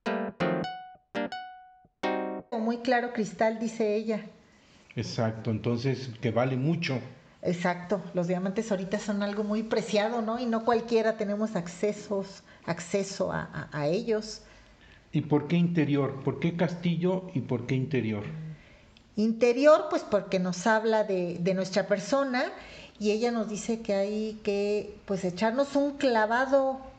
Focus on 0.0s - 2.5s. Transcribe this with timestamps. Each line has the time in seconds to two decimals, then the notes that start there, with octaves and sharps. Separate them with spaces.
0.06 G3 A3 A#3 B4
0.40 D#3 F3 F#3 A3 C4
0.64 F#5
1.15 G3 A#3 D4
1.32 F#5
2.03 G3 C4 D#4 F#4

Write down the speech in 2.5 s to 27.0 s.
o muy claro cristal, dice ella. Exacto, entonces que vale mucho. Exacto, los diamantes ahorita son algo muy preciado, ¿no? Y no cualquiera tenemos accesos, acceso a, a- a ellos. ¿Y por qué interior? ¿Por qué castillo y por qué interior? Interior, pues porque nos habla de, de nuestra persona y ella nos dice que hay que pues echarnos un clavado